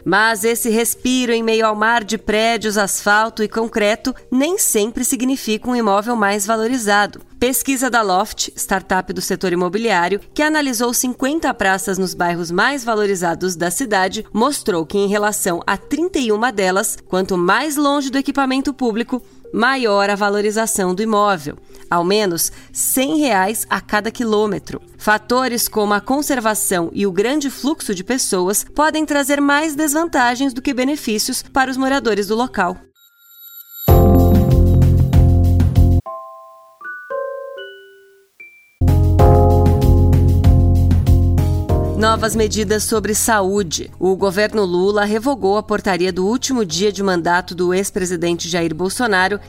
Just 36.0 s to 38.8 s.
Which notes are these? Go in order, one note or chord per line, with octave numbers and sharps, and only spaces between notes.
E5 G5 C6
D6 F#6
A#4 C5 C#5 C6 G6
G4 F#6 F#7
D7